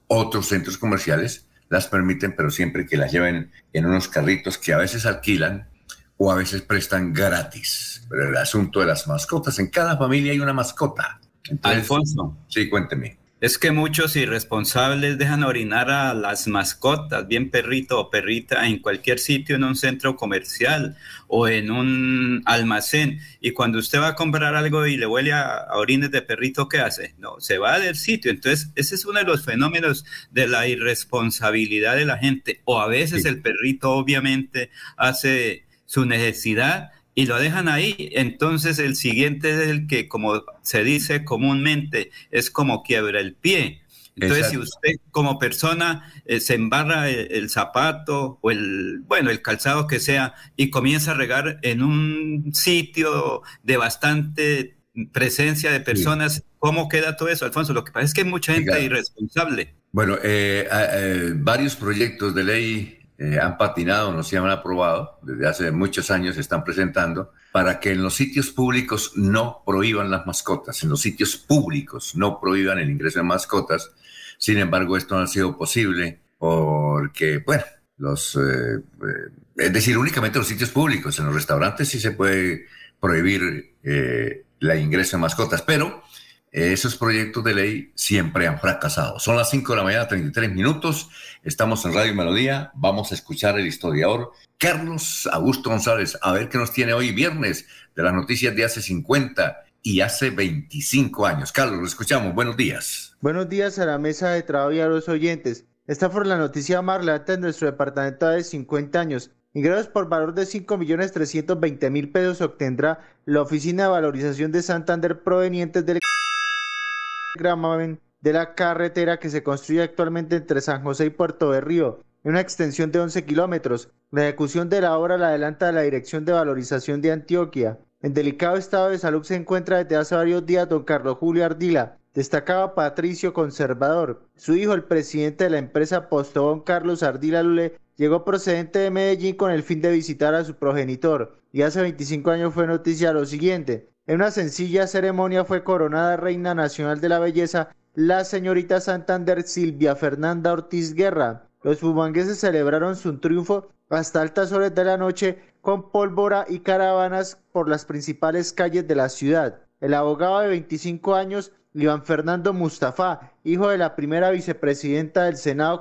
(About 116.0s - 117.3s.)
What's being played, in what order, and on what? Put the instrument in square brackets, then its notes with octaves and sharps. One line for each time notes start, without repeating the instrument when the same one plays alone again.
[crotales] D#6 E6 G#6 C#7 E7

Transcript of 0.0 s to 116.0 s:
Otros centros comerciales las permiten, pero siempre que las lleven en unos carritos que a veces alquilan o a veces prestan gratis. Pero el asunto de las mascotas, en cada familia hay una mascota. Entonces, Alfonso. Sí, cuénteme. Es que muchos irresponsables dejan orinar a las mascotas, bien perrito o perrita, en cualquier sitio, en un centro comercial o en un almacén. Y cuando usted va a comprar algo y le huele a, a orines de perrito, ¿qué hace? No, se va del sitio. Entonces, ese es uno de los fenómenos de la irresponsabilidad de la gente. O a veces Sí. el perrito obviamente hace su necesidad y lo dejan ahí. Entonces el siguiente es el que, como se dice comúnmente, es como quiebra el pie. Entonces, si usted como persona eh, se embarra el, el zapato o el, bueno, el calzado que sea y comienza a regar en un sitio de bastante presencia de personas, ¿cómo queda todo eso, Alfonso? Lo que pasa es que hay mucha gente Oiga. irresponsable. Bueno, eh, eh, eh, varios proyectos de ley eh, han patinado, no se han aprobado, desde hace muchos años se están presentando, para que en los sitios públicos no prohíban las mascotas, en los sitios públicos no prohíban el ingreso de mascotas. Sin embargo, esto no ha sido posible porque, bueno, los, eh, eh, es decir, únicamente en los sitios públicos, en los restaurantes sí se puede prohibir eh, la ingreso de mascotas, pero esos proyectos de ley siempre han fracasado. Son las 5 de la mañana, 33 minutos. Estamos en Radio Melodía. Vamos a escuchar el historiador Carlos Augusto González. A ver qué nos tiene hoy viernes de las noticias de hace 50 y hace 25 años. Carlos, lo escuchamos. Buenos días. Buenos días a la mesa de trabajo y a los oyentes. Esta fue la noticia más relevante de nuestro departamento de 50 años. Ingresos por valor de 5.320.000 pesos obtendrá la Oficina de Valorización de Santander provenientes del